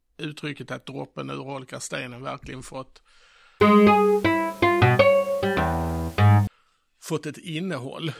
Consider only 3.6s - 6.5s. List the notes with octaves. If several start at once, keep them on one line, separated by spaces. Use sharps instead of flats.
G#3
G#4
E4
F4
B2
C#5
G3
E2
G#2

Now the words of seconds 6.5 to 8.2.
fått ett innehåll.